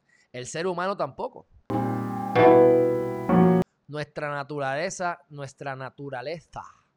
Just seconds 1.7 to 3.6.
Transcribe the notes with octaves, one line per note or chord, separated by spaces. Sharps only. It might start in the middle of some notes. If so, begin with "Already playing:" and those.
Already playing: A#2 G3 C4 D#4
B2 G3 B3 E4
F3 A#3 C#4 F#4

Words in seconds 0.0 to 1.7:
el ser humano tampoco.